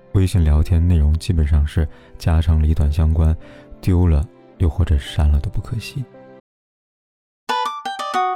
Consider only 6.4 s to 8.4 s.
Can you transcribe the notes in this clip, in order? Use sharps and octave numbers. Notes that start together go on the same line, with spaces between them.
B4 A5
D6
G5
D5 D#5
F#4 D#6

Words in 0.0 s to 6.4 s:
微信聊天内容基本上是家长里短相关，丢了又或者删了都不可惜，